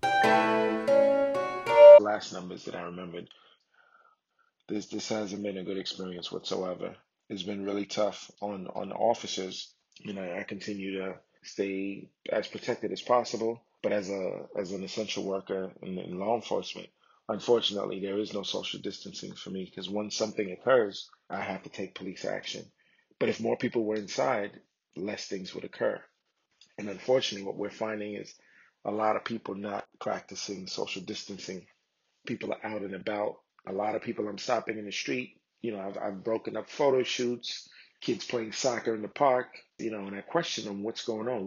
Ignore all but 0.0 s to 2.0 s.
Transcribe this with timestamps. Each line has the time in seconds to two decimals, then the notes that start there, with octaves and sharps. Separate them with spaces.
0.03 G5
0.24 A3 E4 B4
0.88 C#4
1.35 F#4
1.66 D4 A#4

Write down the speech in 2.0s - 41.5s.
last numbers that I remembered. This this hasn't been a good experience whatsoever It's been really tough on on officers. You know, I continue to stay as protected as possible, but as a as an essential worker in, in law enforcement, unfortunately, there is no social distancing for me because once something occurs, I have to take police action. But if more people were inside, less things would occur. And unfortunately, what we're finding is a lot of people not practicing social distancing. People are out and about. A lot of people I'm stopping in the street you know, I've, I've broken up photo shoots, kids playing soccer in the park, you know, and I question them, what's going on?